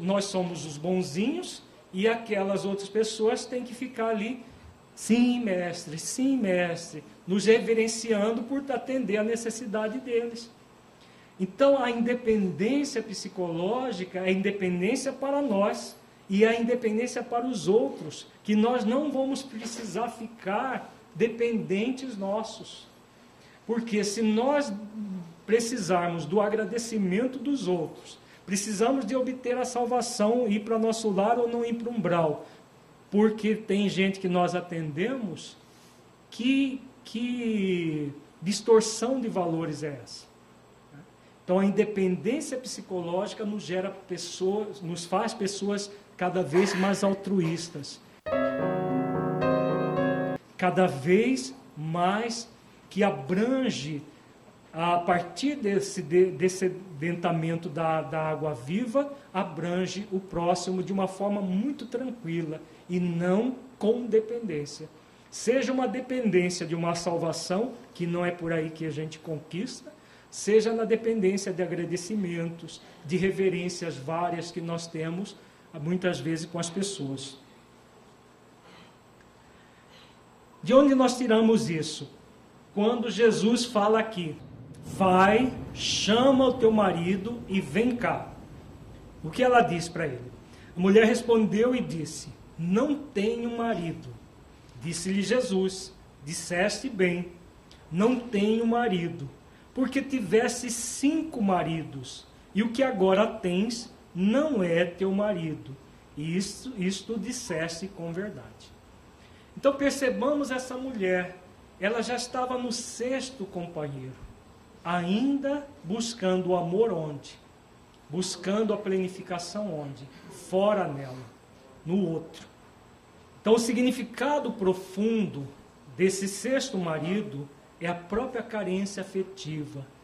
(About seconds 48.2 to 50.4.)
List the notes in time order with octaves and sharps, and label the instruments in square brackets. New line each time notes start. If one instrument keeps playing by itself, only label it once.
[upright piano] D#5
C3 C#5 E5
D#3 F#3
C3
D#3 F#3
C3 C5 D#5
D#3 F#3
C3 C#5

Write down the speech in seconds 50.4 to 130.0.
cada vez mais que abrange a partir desse descedentamento da, da água viva, abrange o próximo de uma forma muito tranquila e não com dependência. Seja uma dependência de uma salvação, que não é por aí que a gente conquista, seja na dependência de agradecimentos, de reverências várias que nós temos, muitas vezes, com as pessoas. De onde nós tiramos isso? Quando Jesus fala aqui: vai, chama o teu marido e vem cá. O que ela diz para ele? A mulher respondeu e disse: Não tenho marido. Disse-lhe Jesus: Disseste bem, não tenho marido, porque tivesse cinco maridos, e o que agora tens não é teu marido. E isto, isto disseste com verdade. Então percebamos essa mulher, ela já estava no sexto companheiro, ainda buscando o amor onde? Buscando a planificação onde? Fora nela, no outro. Então o significado profundo desse sexto marido é a própria carência afetiva,